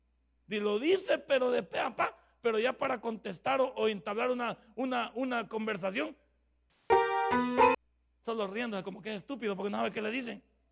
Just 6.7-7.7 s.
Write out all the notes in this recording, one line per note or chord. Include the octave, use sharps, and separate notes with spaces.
G4 A#4
B3 B4
C4 A#4 B4 A5 B5 D#7